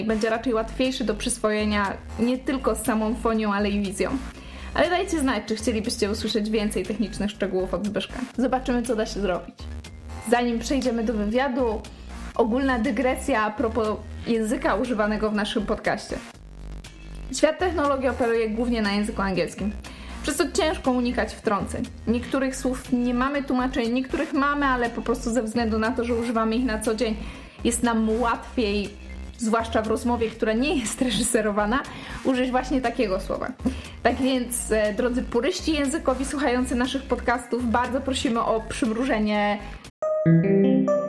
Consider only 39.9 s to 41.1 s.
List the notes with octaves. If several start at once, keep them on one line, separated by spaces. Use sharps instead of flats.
D#5
E3
G3
C4
D5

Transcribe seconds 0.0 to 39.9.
będzie raczej łatwiejszy do przyswojenia nie tylko z samą fonią, ale i wizją. Ale dajcie znać, czy chcielibyście usłyszeć więcej technicznych szczegółów od Zbyszka. Zobaczymy, co da się zrobić. Zanim przejdziemy do wywiadu, ogólna dygresja a propos języka używanego w naszym podcaście. Świat technologii operuje głównie na języku angielskim. Przez to ciężko unikać wtrąceń. Niektórych słów nie mamy tłumaczeń, niektórych mamy, ale po prostu ze względu na to, że używamy ich na co dzień, jest nam łatwiej zwłaszcza w rozmowie, która nie jest reżyserowana, użyć właśnie takiego słowa. Tak więc, e, drodzy puryści językowi słuchający naszych podcastów, bardzo prosimy o przymrużenie